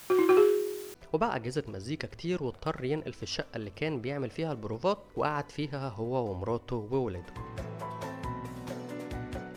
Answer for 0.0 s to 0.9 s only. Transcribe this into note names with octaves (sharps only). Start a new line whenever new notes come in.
F#4
E4
F#4
G#4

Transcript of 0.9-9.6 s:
وباع أجهزة مزيكا كتير واضطر ينقل في الشقة اللي كان بيعمل فيها البروفات وقعد فيها هو ومراته وولاده.